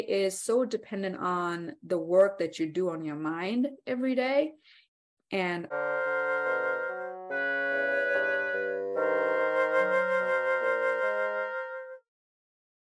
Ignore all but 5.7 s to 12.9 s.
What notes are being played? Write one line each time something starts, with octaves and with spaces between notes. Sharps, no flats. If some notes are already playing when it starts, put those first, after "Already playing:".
Already playing: D3 A#4 C5
D3
B2
F#3
C#3 B4 C#5
E2
G2
G2
D#3 A#4 C5
D#3
F#3
B2
A#2
G#3